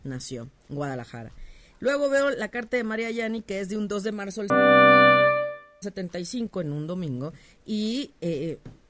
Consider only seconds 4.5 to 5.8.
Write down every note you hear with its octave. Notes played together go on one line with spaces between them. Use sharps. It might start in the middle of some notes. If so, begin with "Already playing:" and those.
Already playing: C3 G3 B3 D4 D5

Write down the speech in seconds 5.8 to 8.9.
75, en un domingo, y eh,